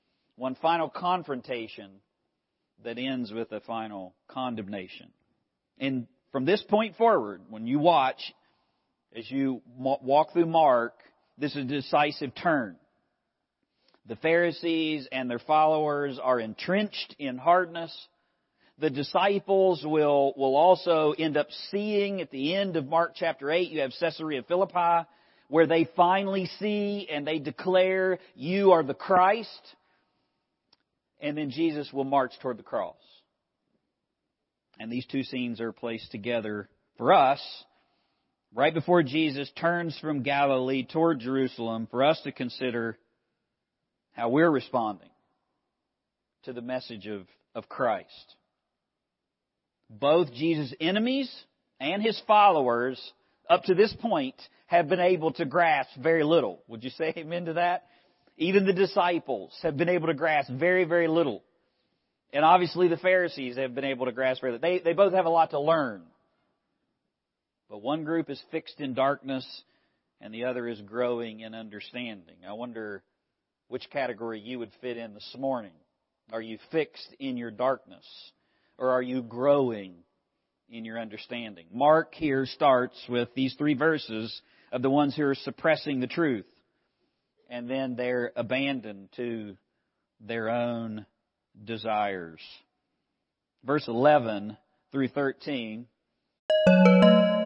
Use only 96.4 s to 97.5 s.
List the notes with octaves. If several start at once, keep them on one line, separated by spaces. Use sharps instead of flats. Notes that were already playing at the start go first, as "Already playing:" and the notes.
D#5
F#3 C#5
B4
A3 D#5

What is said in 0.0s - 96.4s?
one final confrontation that ends with a final condemnation. And from this point forward, when you watch, as you walk through Mark, this is a decisive turn. The Pharisees and their followers are entrenched in hardness. The disciples will, will also end up seeing at the end of Mark chapter 8, you have Caesarea Philippi, where they finally see and they declare, you are the Christ. And then Jesus will march toward the cross. And these two scenes are placed together for us right before Jesus turns from Galilee toward Jerusalem for us to consider how we're responding to the message of, of Christ. Both Jesus' enemies and his followers up to this point have been able to grasp very little. Would you say amen to that? Even the disciples have been able to grasp very, very little. And obviously the Pharisees have been able to grasp very little. They, they both have a lot to learn. But one group is fixed in darkness and the other is growing in understanding. I wonder which category you would fit in this morning. Are you fixed in your darkness? Or are you growing in your understanding? Mark here starts with these three verses of the ones who are suppressing the truth. And then they're abandoned to their own desires. Verse 11 through 13,